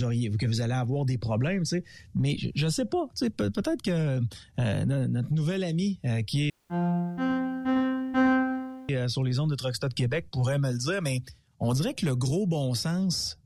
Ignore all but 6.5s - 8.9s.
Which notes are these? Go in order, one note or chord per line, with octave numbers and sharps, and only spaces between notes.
F3
C4
C4
C4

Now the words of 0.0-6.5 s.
auriez que vous allez avoir des problèmes, tu sais. Mais je, je sais pas, tu sais, peut-être que euh, notre nouvel ami euh, qui